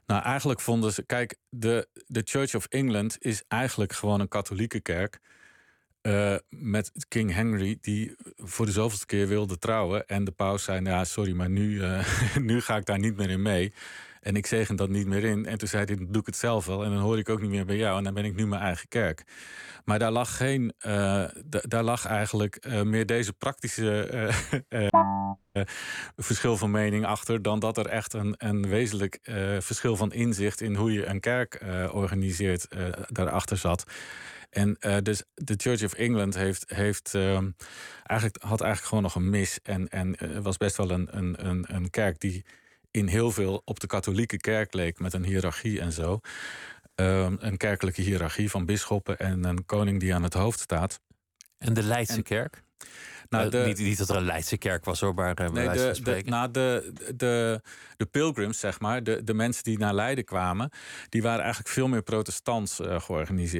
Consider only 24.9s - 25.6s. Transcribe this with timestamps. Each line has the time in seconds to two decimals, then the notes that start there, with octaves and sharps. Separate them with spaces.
24.93 G2 E4